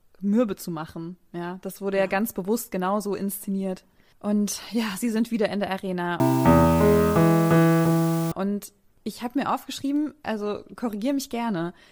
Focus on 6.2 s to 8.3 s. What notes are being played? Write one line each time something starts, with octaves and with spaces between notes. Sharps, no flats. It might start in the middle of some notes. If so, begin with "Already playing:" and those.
Already playing: C3 E4
E2
G#3
E3
E3
E3